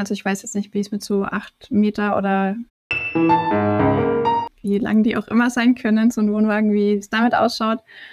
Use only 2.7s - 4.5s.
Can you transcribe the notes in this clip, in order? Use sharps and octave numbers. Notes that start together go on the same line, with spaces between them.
E7
E3
A5
G#2
C#2
A#3
A#5